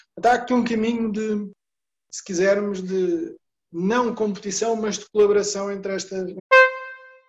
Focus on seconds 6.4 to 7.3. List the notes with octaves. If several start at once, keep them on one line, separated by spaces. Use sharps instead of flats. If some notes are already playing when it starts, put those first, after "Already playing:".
C5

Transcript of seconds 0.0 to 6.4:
Está aqui um caminho de, se quisermos, de não competição, mas de colaboração entre, esta,